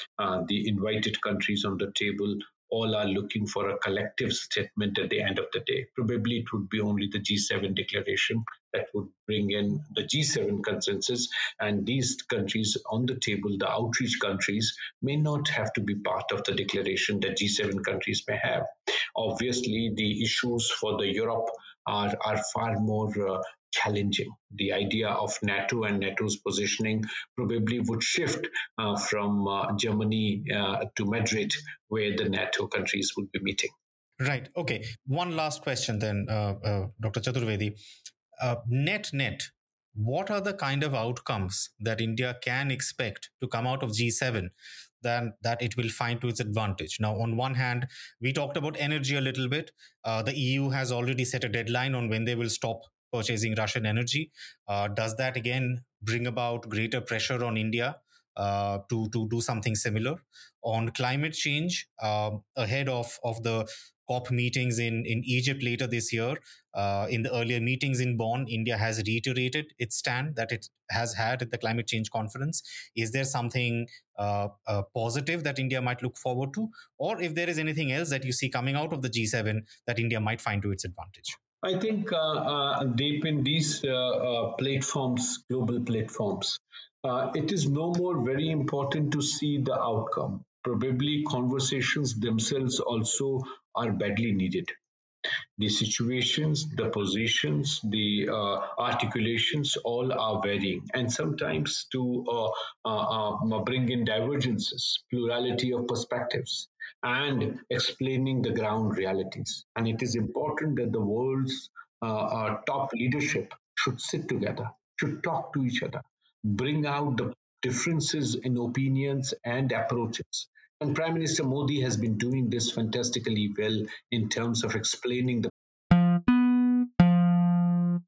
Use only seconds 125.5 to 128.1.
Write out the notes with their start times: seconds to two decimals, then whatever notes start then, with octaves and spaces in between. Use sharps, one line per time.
125.91 F3
126.28 B3
127.00 F3